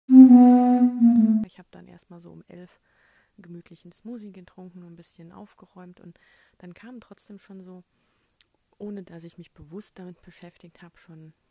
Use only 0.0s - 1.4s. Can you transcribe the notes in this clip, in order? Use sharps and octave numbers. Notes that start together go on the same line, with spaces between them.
C4
B3
A#3
A3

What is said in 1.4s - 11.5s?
Ich habe dann erstmal so um elf gemütlichen Smoothie getrunken und ein bisschen aufgeräumt und dann kamen trotzdem schon so, ohne dass ich mich bewusst damit beschäftigt habe, schon